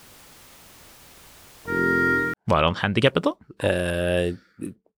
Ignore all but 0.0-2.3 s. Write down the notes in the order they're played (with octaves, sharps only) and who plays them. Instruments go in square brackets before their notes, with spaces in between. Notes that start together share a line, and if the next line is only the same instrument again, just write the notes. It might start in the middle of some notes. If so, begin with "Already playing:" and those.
[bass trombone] F1 [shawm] A#4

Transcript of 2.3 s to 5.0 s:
Var han handikappet, da? Eh,